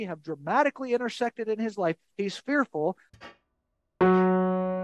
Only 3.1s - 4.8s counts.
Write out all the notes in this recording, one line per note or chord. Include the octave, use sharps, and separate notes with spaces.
F#3 F#4